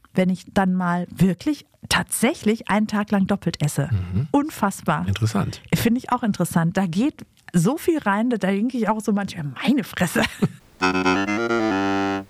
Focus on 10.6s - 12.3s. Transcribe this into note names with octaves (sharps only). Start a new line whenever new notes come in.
F#2
F#2
F#2
G2
G#2
A#2
A#2
A2
G2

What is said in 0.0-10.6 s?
wenn ich dann mal wirklich tatsächlich einen Tag lang doppelt esse. Mhm. Unfassbar. Interessant. Finde ich auch interessant. Da geht so viel rein, da denke ich auch so manchmal, meine Fresse.